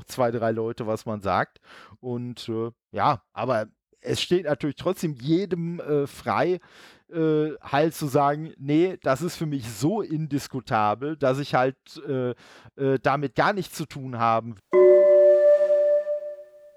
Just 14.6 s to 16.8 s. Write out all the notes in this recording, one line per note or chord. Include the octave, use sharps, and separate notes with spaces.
F#4 D5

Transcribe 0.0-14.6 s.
zwei, drei Leute, was man sagt. Und äh, ja, aber es steht natürlich trotzdem jedem äh, frei, äh, halt zu sagen, nee, das ist für mich so indiskutabel, dass ich halt äh, äh, damit gar nichts zu tun haben